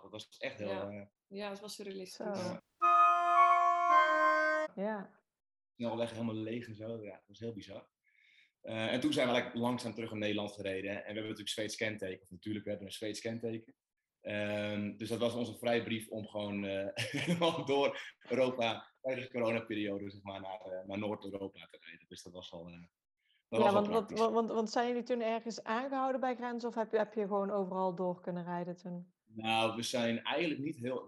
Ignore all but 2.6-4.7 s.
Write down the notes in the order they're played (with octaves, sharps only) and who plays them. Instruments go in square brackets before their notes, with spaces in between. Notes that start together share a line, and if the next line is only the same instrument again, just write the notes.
[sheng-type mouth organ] F4 [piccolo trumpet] D#6
[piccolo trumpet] C#6
[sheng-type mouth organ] D#4 [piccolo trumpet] C6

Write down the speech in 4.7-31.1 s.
Ja. Ja snelweg helemaal leeg en zo. Ja, dat was heel bizar. Uh, en toen zijn we eigenlijk langzaam terug naar Nederland gereden. En we hebben natuurlijk Zweeds kenteken. Of natuurlijk, we hebben een Zweeds kenteken. Uh, dus dat was onze vrijbrief om gewoon uh, door Europa tijdens de coronaperiode zeg maar, naar, uh, naar Noord-Europa te rijden. Dus dat was al. Dat ja, was want, want, want, want, zijn jullie toen ergens aangehouden bij grens of heb je, heb je gewoon overal door kunnen rijden toen? Nou, we zijn eigenlijk niet heel.